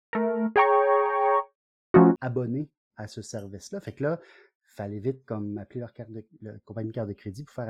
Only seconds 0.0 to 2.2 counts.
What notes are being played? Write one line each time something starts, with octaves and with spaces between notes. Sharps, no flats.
A3 A#4
G#4 C#5 G5 A#5 C#6
F3 A3 C#4 D#4 F4 F#4